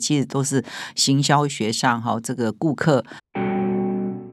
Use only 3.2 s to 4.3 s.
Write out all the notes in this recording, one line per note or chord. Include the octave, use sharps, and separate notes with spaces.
B2 G3 C#4 F#4 A4 G5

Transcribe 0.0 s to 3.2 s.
其实都是行销学上哈，这个顾客